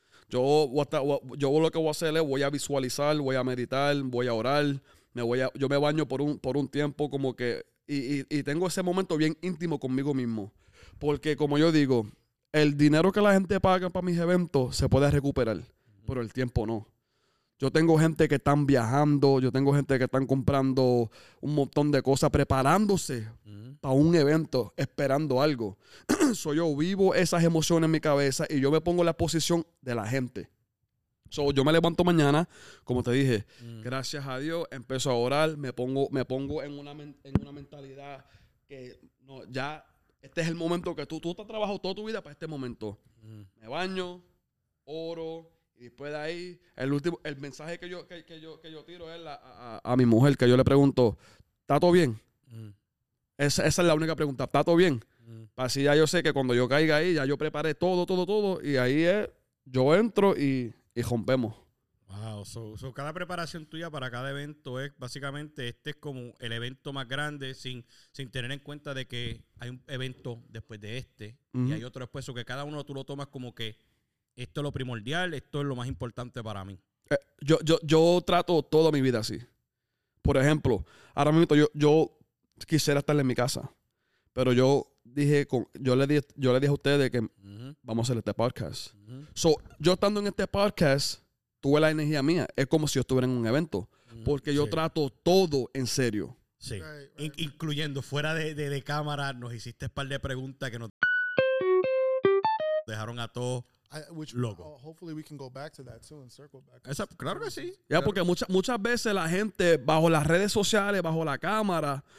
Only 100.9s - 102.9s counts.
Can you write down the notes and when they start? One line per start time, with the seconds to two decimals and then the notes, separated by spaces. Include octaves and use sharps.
101.03 F#6
101.39 C5
101.61 F#4
101.84 C5
102.25 G4
102.45 A5
102.60 D#5